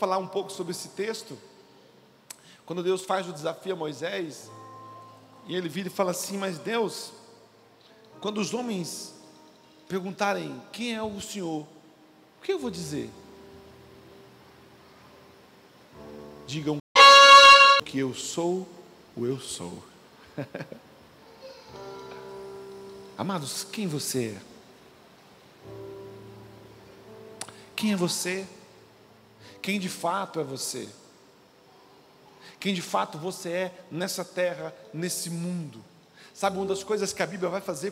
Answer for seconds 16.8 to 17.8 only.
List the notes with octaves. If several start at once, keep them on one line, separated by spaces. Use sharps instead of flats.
C#5 F6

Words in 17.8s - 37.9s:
que eu sou o eu sou. Amados, quem você é? Quem é você? Quem de fato é você, quem de fato você é nessa terra, nesse mundo. Sabe uma das coisas que a Bíblia vai fazer